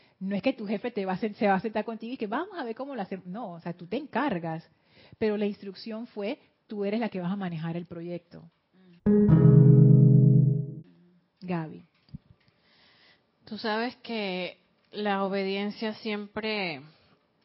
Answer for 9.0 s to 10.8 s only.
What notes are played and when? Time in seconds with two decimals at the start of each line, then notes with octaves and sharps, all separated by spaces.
9.06 G#3
9.28 C3 D#3 E3 G#3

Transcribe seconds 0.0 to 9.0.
no es que tu jefe te va a, se va a sentar contigo y que vamos a ver cómo lo hacemos. No, o sea, tú te encargas. Pero la instrucción fue, tú eres la que vas a manejar el proyecto.